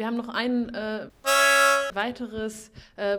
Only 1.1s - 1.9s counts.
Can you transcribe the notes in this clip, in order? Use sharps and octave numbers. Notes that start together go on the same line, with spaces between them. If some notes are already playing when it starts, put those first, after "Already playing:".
C#4 E5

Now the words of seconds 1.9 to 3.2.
weiteres äh,